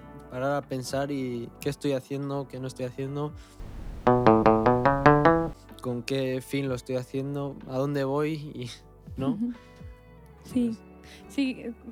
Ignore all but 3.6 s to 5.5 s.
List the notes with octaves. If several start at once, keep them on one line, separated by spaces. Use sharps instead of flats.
B2
A2
A2
B2
C#3
D3
E3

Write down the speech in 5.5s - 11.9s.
con qué fin lo estoy haciendo, a dónde voy, y, ¿no? Sí, sí,